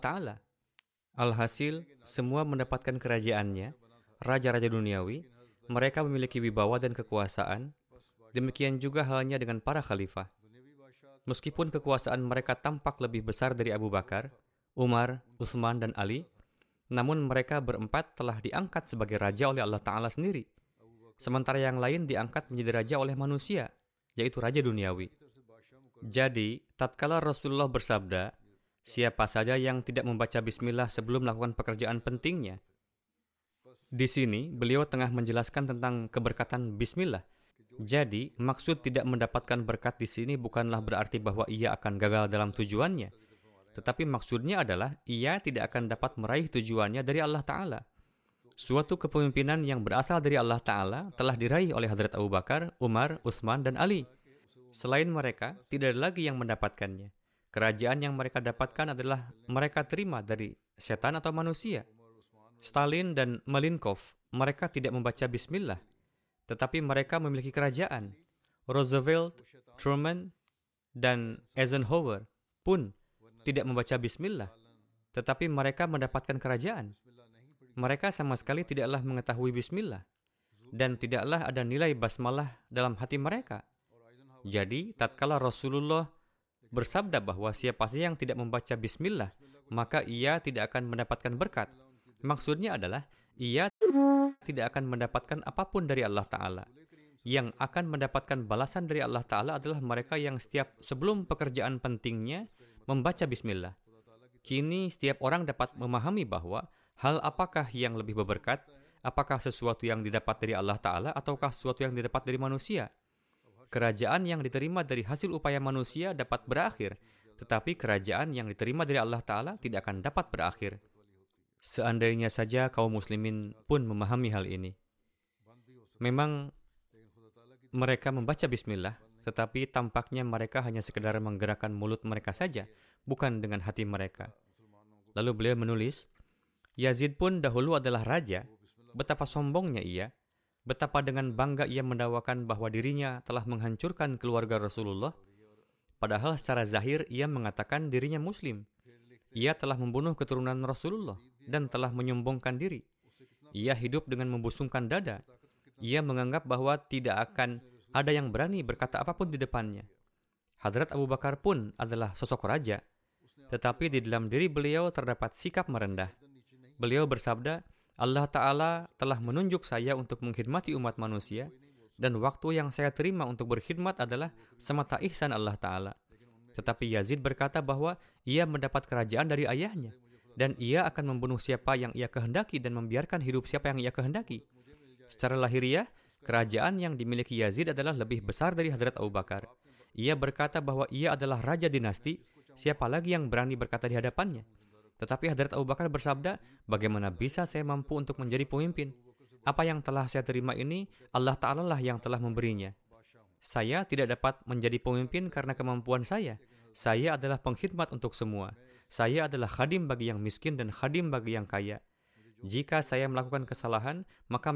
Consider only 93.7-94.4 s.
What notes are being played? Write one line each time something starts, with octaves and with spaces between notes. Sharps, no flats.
A4
F#4
C#4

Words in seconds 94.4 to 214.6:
tidak akan mendapatkan apa pun dari Allah Ta'ala. Yang akan mendapatkan balasan dari Allah Ta'ala adalah mereka yang setiap sebelum pekerjaan pentingnya membaca bismillah. Kini setiap orang dapat memahami bahwa Hal apakah yang lebih berberkat? Apakah sesuatu yang didapat dari Allah Ta'ala ataukah sesuatu yang didapat dari manusia? Kerajaan yang diterima dari hasil upaya manusia dapat berakhir, tetapi kerajaan yang diterima dari Allah Ta'ala tidak akan dapat berakhir. Seandainya saja kaum muslimin pun memahami hal ini. Memang mereka membaca bismillah, tetapi tampaknya mereka hanya sekedar menggerakkan mulut mereka saja, bukan dengan hati mereka. Lalu beliau menulis, Yazid pun dahulu adalah raja. Betapa sombongnya ia. Betapa dengan bangga ia mendawakan bahwa dirinya telah menghancurkan keluarga Rasulullah. Padahal secara zahir ia mengatakan dirinya muslim. Ia telah membunuh keturunan Rasulullah dan telah menyombongkan diri. Ia hidup dengan membusungkan dada. Ia menganggap bahwa tidak akan ada yang berani berkata apa pun di depannya. Hadrat Abu Bakar pun adalah sosok raja, tetapi di dalam diri beliau terdapat sikap merendah. Beliau bersabda, Allah Ta'ala telah menunjuk saya untuk mengkhidmati umat manusia, dan waktu yang saya terima untuk berkhidmat adalah semata ihsan Allah Ta'ala. Tetapi Yazid berkata bahwa ia mendapat kerajaan dari ayahnya, dan ia akan membunuh siapa yang ia kehendaki dan membiarkan hidup siapa yang ia kehendaki. Secara lahiriah, kerajaan yang dimiliki Yazid adalah lebih besar dari Hadrat Abu Bakar. Ia berkata bahwa ia adalah raja dinasti, siapa lagi yang berani berkata di hadapannya? Tetapi Hadrat Abu Bakar bersabda, bagaimana bisa saya mampu untuk menjadi pemimpin? Apa yang telah saya terima ini, Allah Ta'ala lah yang telah memberinya. Saya tidak dapat menjadi pemimpin karena kemampuan saya. Saya adalah pengkhidmat untuk semua. Saya adalah khadim bagi yang miskin dan khadim bagi yang kaya. Jika saya melakukan kesalahan, maka